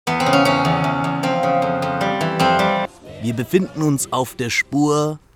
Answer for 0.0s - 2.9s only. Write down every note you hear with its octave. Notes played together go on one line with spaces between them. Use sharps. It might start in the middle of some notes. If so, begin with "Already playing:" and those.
E2 B3
C4
C#3
C#4
E2 C#4
E2
E2
E2
F3 C4
C#3
F2
F2
G3
E3
F2 C4
G3